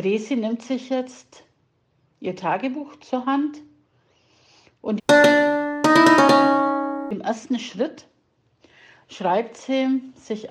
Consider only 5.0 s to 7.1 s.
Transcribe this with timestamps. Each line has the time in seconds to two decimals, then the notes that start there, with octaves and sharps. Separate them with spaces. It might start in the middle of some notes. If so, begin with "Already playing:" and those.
5.09 D4
5.24 D4
5.84 D#4
5.95 E4
6.06 D#4
6.18 C#4
6.29 C#4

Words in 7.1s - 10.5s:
im ersten Schritt schreibt sie sich